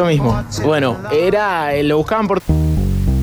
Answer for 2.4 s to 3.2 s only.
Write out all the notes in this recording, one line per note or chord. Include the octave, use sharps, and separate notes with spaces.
D#2
F#1
C2